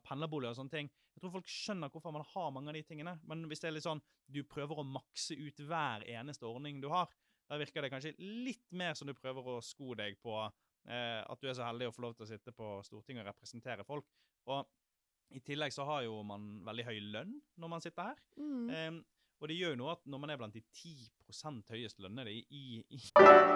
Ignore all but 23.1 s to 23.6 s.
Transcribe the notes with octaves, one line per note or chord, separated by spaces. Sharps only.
D4 F#4 G4 D5 E5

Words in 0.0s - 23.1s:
pendlerboliger og sånne ting. Jeg tror folk skjønner hvorfor man har mange av de tingene. Men hvis det er litt sånn du prøver å makse ut hver eneste ordning du har, da virker det kanskje litt mer som du prøver å sko deg på eh, at du er så heldig å få lov til å sitte på Stortinget og representere folk. Og i tillegg så har jo man veldig høy lønn når man sitter her. Mm. Eh, og det gjør jo noe at når man er blant de 10 høyest lønnede i, i,